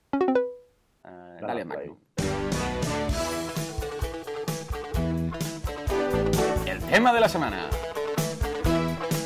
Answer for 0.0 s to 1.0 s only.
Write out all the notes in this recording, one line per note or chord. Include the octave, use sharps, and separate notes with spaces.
C#4
F#4
C4
B4